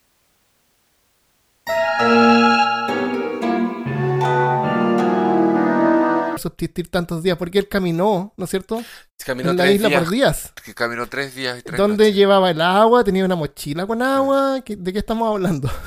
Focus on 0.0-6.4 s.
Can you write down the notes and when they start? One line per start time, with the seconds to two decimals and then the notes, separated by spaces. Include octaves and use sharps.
1.67 E5 G#5 A#5 F6
1.99 A#2 E6
2.88 B3 C4 D#4 G4 C#5
3.14 A#4
3.41 G3 A#3 E4 F4
3.86 C#3 A3 F#4 G#4 A5
4.21 B4 D#5 G5 A5
4.63 D#3 G3 A#3 F4 D5 F6
4.98 A#2 F3 E4 F#4 D#5 G#5
5.53 B3 D4 D#4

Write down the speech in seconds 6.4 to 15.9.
subsistir tantos días? Porque él caminó, ¿no es cierto? Caminó en la isla días. por días. que caminó tres días y tres ¿Dónde noches. llevaba el agua? ¿Tenía una mochila con agua? ¿Qué- ¿De qué estamos hablando?